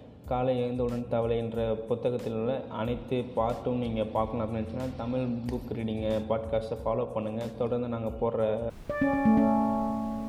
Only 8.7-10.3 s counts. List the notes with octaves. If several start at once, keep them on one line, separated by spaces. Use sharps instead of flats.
D5
C#4
C#4
A3
C#4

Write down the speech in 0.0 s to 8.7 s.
காலை எழுந்தவுடன் தவளை என்ற புத்தகத்தில் உள்ள அனைத்து பார்ட்டும் நீங்கள் பார்க்கணும் அப்படின்னு சொன்னால் தமிழ் புக் ரீடிங்கை பாட்காஸ்ட்டை ஃபாலோ பண்ணுங்கள் தொடர்ந்து நாங்கள் போடுற